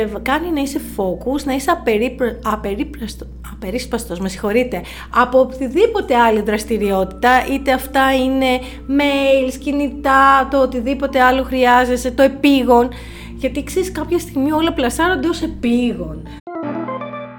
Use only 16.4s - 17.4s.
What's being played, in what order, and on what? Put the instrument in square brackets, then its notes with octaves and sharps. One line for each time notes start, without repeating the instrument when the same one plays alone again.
[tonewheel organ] F4
E4
[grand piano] B1 B2 G#3 [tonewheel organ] D4
[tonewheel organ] E4
C5
D5
D5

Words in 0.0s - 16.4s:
κάνει να είσαι focus, να είσαι απερίπραστο, απερίσπαστος, με συγχωρείτε, από οποιαδήποτε άλλη δραστηριότητα, είτε αυτά είναι mail, κινητά, το οτιδήποτε άλλο χρειάζεσαι, το επίγον. Γιατί ξέρεις, κάποια στιγμή όλα πλασάρονται ως επίγον.